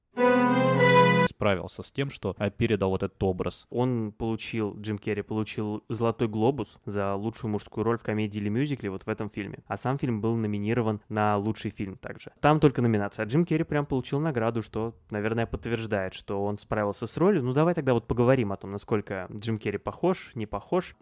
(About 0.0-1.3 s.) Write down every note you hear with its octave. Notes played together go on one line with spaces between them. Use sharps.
C3 F3 G#3 B3 C4 B4
C4 C5
B4 B5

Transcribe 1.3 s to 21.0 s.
справился с тем, что а, передал вот этот образ. Он получил, Джим Керри получил «Золотой глобус» за лучшую мужскую роль в комедии или мюзикле вот в этом фильме. А сам фильм был номинирован на лучший фильм также. Там только номинация. А Джим Керри прям получил награду, что, наверное, подтверждает, что он справился с ролью. Ну, давай тогда вот поговорим о том, насколько Джим Керри похож, не похож.